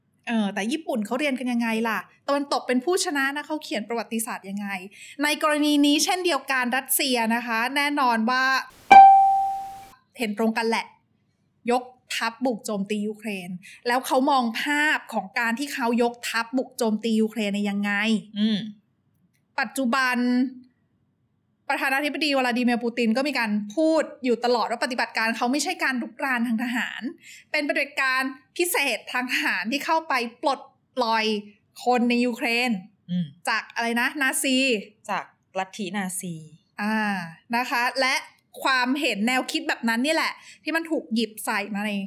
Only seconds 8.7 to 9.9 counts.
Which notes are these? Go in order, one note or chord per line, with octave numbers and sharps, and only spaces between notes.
G5